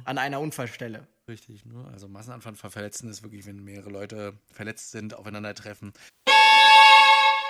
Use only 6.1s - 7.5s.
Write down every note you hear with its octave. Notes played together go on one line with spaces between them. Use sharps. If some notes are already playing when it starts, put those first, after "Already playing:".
C#5 A5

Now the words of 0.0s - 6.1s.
an einer Unfallstelle. Richtig, ne? Also Massenanfall von Verletzten ist wirklich, wenn mehrere Leute verletzt sind, aufeinandertreffen